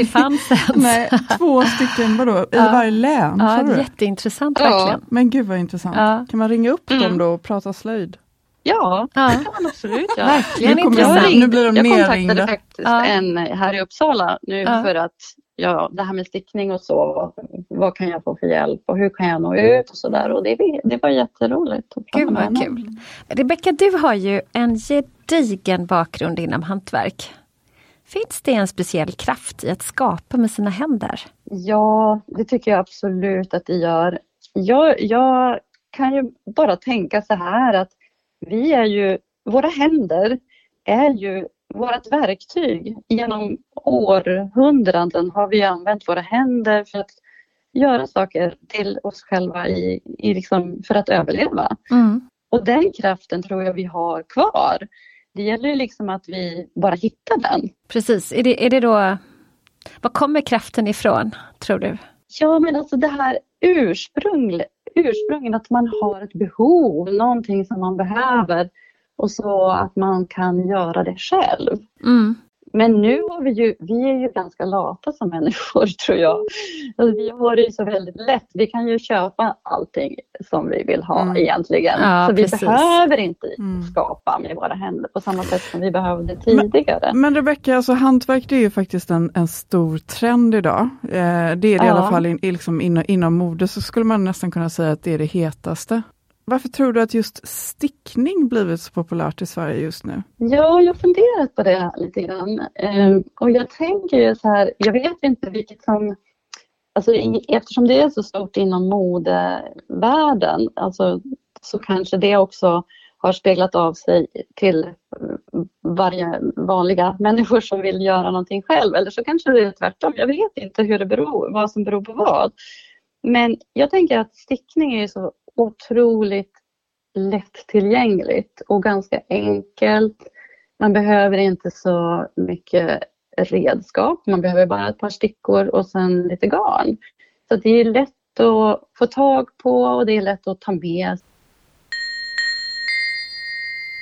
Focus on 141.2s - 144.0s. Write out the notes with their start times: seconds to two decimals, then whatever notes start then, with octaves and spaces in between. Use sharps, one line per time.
141.92 A#6
142.38 A#6
142.88 C7